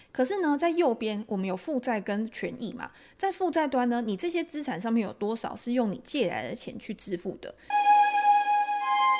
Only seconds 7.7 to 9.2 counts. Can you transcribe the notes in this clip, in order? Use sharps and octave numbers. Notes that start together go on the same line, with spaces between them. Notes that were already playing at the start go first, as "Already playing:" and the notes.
Already playing: G#5
C6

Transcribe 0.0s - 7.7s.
可是呢，在右边我们有负债跟权益嘛，在负债端呢。你这些资产上面有多少是用你借来的钱去支付的？